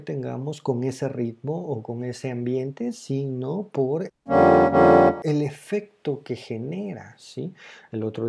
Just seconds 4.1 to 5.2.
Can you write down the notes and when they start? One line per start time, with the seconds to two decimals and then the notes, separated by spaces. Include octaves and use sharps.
4.28 F2 D3 G3 A#3 C#4
4.68 F2 D3 G3 A#3 C#4